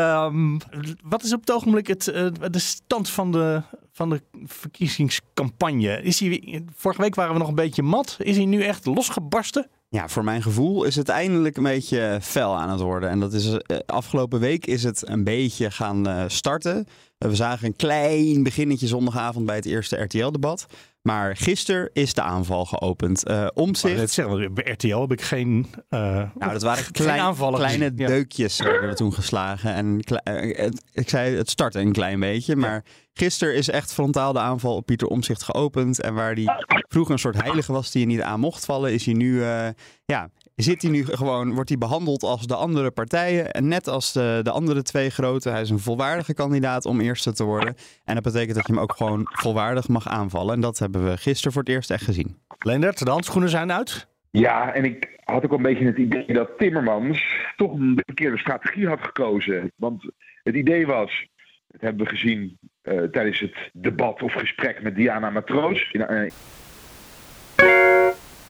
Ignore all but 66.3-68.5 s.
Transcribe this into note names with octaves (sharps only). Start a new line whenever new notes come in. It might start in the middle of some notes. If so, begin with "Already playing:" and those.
F#4 A#4 C#5 F5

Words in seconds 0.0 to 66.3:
Um, wat is op het ogenblik het, uh, de stand van de, van de verkiezingscampagne? Is hij, vorige week waren we nog een beetje mat. Is hij nu echt losgebarsten? Ja, voor mijn gevoel is het eindelijk een beetje fel aan het worden. En dat is uh, afgelopen week is het een beetje gaan uh, starten. We zagen een klein beginnetje zondagavond bij het eerste RTL-debat. Maar gisteren is de aanval geopend. Uh, Omtzigt... Het zeggen, bij RTL heb ik geen uh, Nou, dat waren klein, aanvallen kleine deukjes werden er toen geslagen. En ik zei, het startte een klein beetje. Maar ja. gisteren is echt frontaal de aanval op Pieter Omtzigt geopend. En waar die vroeger een soort heilige was die je niet aan mocht vallen... is hij nu ja, zit hij nu gewoon, wordt hij behandeld als de andere partijen. En net als de, de andere twee grote. Hij is een volwaardige kandidaat om eerste te worden. En dat betekent dat je hem ook gewoon volwaardig mag aanvallen. En dat hebben we gisteren voor het eerst echt gezien. Leendert, de handschoenen zijn uit. Ja, en ik had ook een beetje het idee dat Timmermans toch een verkeerde strategie had gekozen. Want het idee was, dat hebben we gezien uh, tijdens het debat of gesprek met Diana Matroos in, uh,